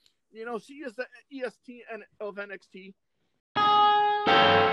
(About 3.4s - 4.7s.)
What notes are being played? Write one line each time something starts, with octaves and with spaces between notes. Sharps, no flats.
G#4
A4 C#5 F5 G5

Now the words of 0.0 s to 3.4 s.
You know, she is the EST and of NXT.